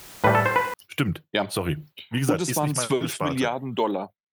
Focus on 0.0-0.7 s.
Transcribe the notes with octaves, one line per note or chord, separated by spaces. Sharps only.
A2 G3 B4
A4
C5
B4